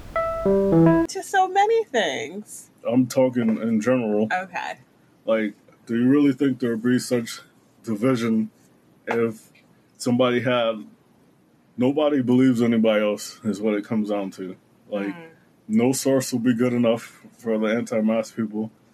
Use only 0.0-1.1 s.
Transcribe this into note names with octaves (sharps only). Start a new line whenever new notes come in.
E5
G3
E3
E4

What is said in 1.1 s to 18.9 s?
to so many things. I'm talking in general. Okay. Like, do you really think there would be such division if somebody had nobody believes anybody else? Is what it comes down to. Like, Mm. no source will be good enough for the anti-mask people.